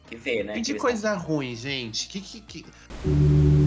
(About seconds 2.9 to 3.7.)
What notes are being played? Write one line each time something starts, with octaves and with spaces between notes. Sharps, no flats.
D2 D3 F#3